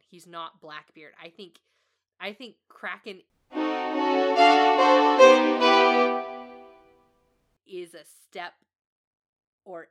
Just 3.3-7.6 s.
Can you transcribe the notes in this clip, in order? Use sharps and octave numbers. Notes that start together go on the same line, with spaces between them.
C4 D#4 F#4 A4
C#4 F#4 A4
D4 F#4 A4 F5
D4 F#4 A4 C5
B3 D#4 G4 C5
B3 E4 G4 B4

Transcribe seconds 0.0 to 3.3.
He's not Blackbeard. I think I think Kraken